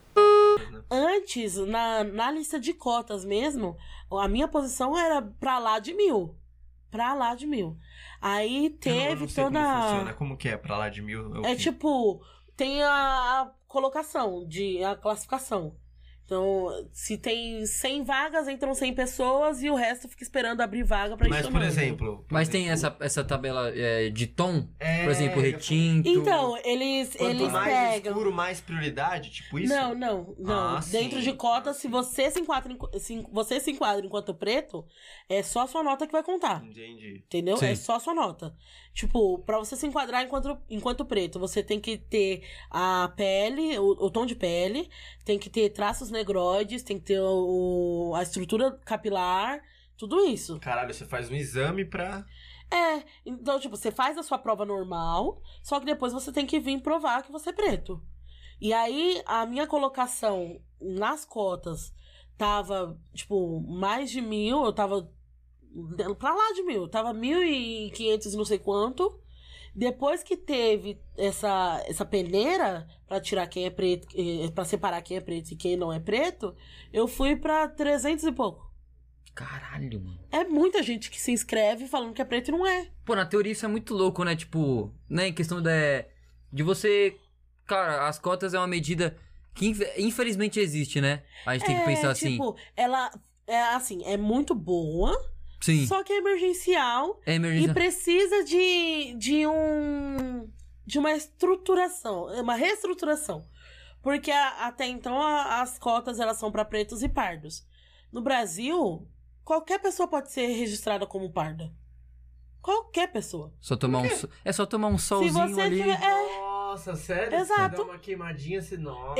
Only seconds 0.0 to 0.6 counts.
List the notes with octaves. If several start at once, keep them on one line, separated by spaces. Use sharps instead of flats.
G#4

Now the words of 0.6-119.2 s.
Né? Antes, na, na lista de cotas mesmo, a minha posição era pra lá de mil. Pra lá de mil. Aí Eu não- eu teve não toda. Como funciona, como que é? Pra lá de mil? É quê? tipo, tem a, a colocação, de, a classificação. Então, se tem 100 vagas, entram 100 pessoas e o resto fica esperando abrir vaga pra Mas, por exemplo... por Mas tem exemplo, essa, essa tabela é, de tom, É, por exemplo, retinto. Então, eles, Quanto eles mais pegam. escuro, mais prioridade? Tipo isso? Não, não, não. Ah, Dentro sim. de cotas, se você se enquadra, em- se você se enquadra enquanto preto, é só a sua nota que vai contar. Entendi. Entendeu? Sim. É só a sua nota. Tipo, pra você se enquadrar enquanto, enquanto preto, você tem que ter a pele, o, o tom de pele, tem que ter traços negroides, tem que ter o, a estrutura capilar, tudo isso. Caralho, você faz um exame pra... É, então, tipo, você faz a sua prova normal, só que depois você tem que vir provar que você é preto. E aí, a minha colocação nas cotas tava, tipo, mais de mil, eu tava pra lá de mil, tava mil e quinhentos não sei quanto. Depois que teve essa, essa peneira pra tirar quem é preto, eh, pra separar quem é preto e quem não é preto, eu fui pra 300 e pouco. Caralho, mano. É muita gente que se inscreve falando que é preto e não é. Pô, na teoria isso é muito louco, né? Tipo, né? Em questão da, de você. Cara, as cotas é uma medida que infe- infelizmente existe, né? A gente tem que pensar assim. Tipo, ela é assim, é muito boa, Sim. só que é emergencial É e emergência. precisa de, de um de uma estruturação, uma reestruturação. Porque a- até então a- as cotas elas são para pretos e pardos. No Brasil, qualquer pessoa pode ser registrada como parda. Qualquer pessoa. Só tomar um so- É só tomar um Se solzinho você ali. tiver, é, Nossa, sério? Exato. Você dá uma queimadinha assim, nossa.